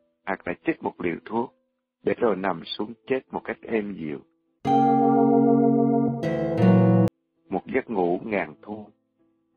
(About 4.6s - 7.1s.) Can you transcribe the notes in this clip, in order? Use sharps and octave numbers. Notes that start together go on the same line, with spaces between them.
C#3 A#3 G#4 G5
D2 E3 C5 E5
A#2 F#3